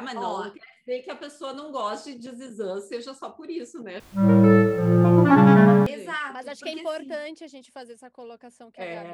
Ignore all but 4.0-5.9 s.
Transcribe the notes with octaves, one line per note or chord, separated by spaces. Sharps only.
A2 G3
A#4
A4
A#2 F3
F4
E4
D4
C#4
C#3 G3 D4
C#4
A3
A#3